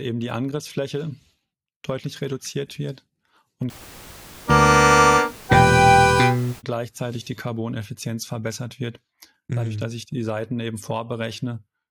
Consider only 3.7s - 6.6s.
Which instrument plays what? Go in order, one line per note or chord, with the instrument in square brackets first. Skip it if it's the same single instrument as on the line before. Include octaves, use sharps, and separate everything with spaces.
[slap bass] D2 [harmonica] A#3 B3 D4
[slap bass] E1 A#2 [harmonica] G4 B4 G5
[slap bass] B2